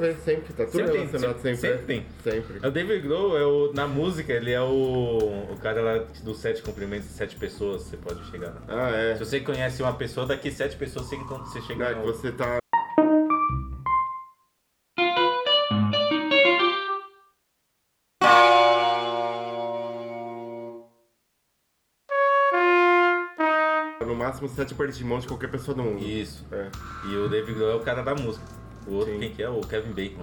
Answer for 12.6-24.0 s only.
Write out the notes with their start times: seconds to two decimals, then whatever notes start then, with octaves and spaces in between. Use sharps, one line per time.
12.73 A#5
12.98 D#4
13.30 D6
13.50 C2
13.86 C6
14.98 F4
15.16 B4
15.46 D5
15.71 G#2
15.93 D5
16.11 D#4
16.31 C#5
16.45 F4
16.59 G4
18.21 A#2 F#4
22.11 C#5
22.53 F4
23.40 D#4